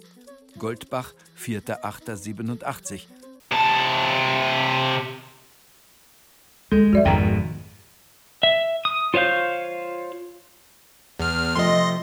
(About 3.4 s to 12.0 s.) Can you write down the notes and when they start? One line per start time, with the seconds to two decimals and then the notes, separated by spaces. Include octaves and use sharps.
3.52 C3 A5
6.72 D#2 G#3 A4
6.93 F#2 F#4 D5 E5
7.05 G#1 F2 G#2 B2 G5 A#5
8.43 E5
8.85 D#6
9.14 F4 C5 C#5 F5 G6
11.19 E2 F6
11.55 C3 F3 A3 D#5 C6